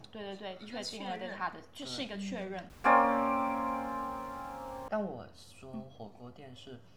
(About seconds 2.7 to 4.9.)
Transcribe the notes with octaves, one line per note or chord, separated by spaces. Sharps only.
A#3 C4 C#4 D5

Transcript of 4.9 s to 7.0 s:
但我说火锅店是